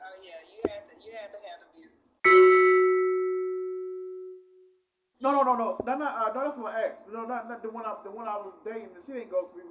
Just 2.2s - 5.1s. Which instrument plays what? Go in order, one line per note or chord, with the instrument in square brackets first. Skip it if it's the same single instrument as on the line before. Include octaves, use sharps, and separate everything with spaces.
[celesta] F#4 E6 B6 C#7